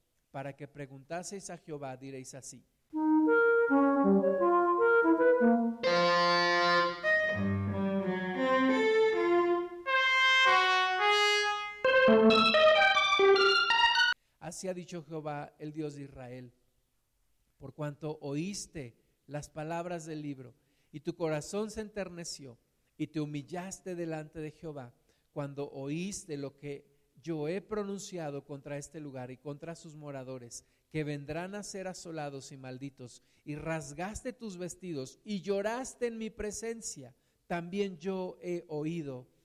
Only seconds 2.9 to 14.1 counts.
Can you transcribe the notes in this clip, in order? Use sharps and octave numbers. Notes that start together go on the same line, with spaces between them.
D#4
A#4
C#4
G3
C#5
F4
A#4
E4
B4
A#3
F4 C5
D#5
G2
G3
F#3
C4
A4
F4
C5
F#4
G#4
C5
A3
E6
D#5
G5
D6
G4
F6
A#5
F#6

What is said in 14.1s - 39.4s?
así ha dicho Jehová, el Dios de Israel, por cuanto oíste las palabras del libro, y tu corazón se enterneció, y te humillaste delante de Jehová, cuando oíste lo que yo he pronunciado contra este lugar y contra sus moradores, que vendrán a ser asolados y malditos, y rasgaste tus vestidos y lloraste en mi presencia, también yo he oído,